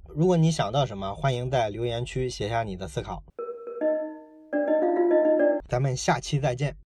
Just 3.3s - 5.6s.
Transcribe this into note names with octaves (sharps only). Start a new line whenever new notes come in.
A#4
A#4
D#4 D#5
D4 D5
D#4 D#5
F4 F5
F4 F5
D#4 D#5
D#4 D#5
D4 D5